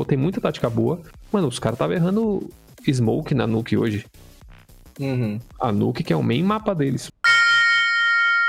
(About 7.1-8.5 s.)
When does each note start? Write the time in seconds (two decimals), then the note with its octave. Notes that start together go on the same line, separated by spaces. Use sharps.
7.24 F6 A#6 C#7